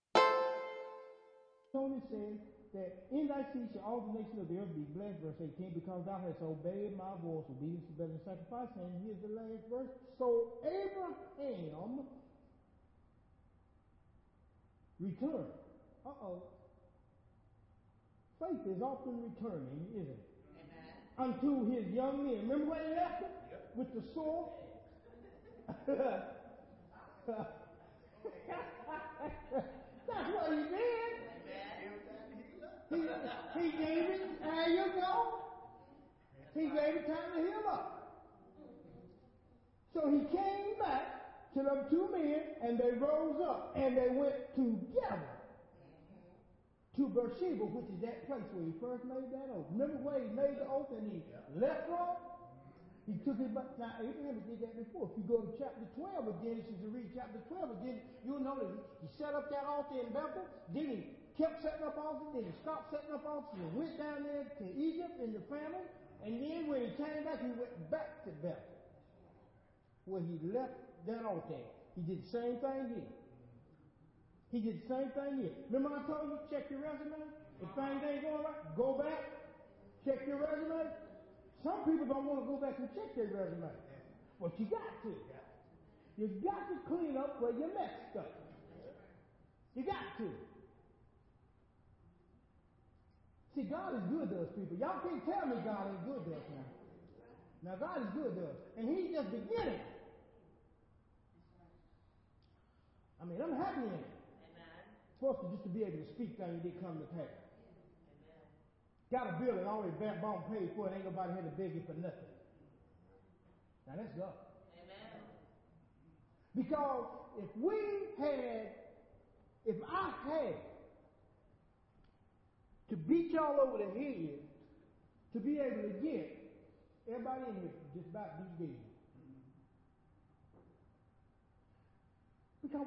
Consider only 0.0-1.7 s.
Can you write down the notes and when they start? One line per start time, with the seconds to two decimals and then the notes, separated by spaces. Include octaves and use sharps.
0.15 A4 C5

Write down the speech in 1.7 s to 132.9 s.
on and says that in thy seed shall all the nations of the earth be blessed, verse 18, because thou hast obeyed my voice. Obedience is better than sacrifice. And here's the last verse. So Abraham returned. Uh-oh. Faith is often returning, isn't it? Amen. Unto his young men. Remember when he left him? Yep. With the sword? That's what he did. He, he gave it, there you go. He gave it time to heal up. So he came back to them two men and they rose up and they went together to Beersheba, which is that place where he first made that oath. Remember where he made the oath and he left from? He took it back. Now, Abraham did that before. If you go to chapter 12 of Genesis and read chapter 12 again, you'll know that he set up that altar in Bethel. Then he kept setting up altars. Then he stopped setting up altars and went down there to Egypt in the famine. And then when he came back, he went back to Bethel where he left that altar. He did the same thing here. He did the same thing here. Remember I told you, check your resume? If things ain't going right, go back, check your resume, some people don't want to go back and check their resume. But you got to. You got to clean up where you messed up. You got to. See, God is good to us people. Y'all can't tell me God ain't good to us now. Now God is good to us. And He's just beginning. I mean, I'm happy in it. For us to just to be able to speak things that come to pass. Got a bill building already bought paid for, it. ain't nobody had to beg you for nothing. Now let's go. Amen. Because if we had, if I had to beat y'all over the head to be able to get everybody in here just about be dead. Because